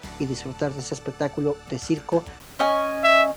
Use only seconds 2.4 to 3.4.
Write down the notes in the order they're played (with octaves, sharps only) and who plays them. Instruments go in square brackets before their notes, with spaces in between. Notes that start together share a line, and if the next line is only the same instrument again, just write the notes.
[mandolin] C#4 D#5 G#5
[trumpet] E5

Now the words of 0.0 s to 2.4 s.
y disfrutar de ese espectáculo de circo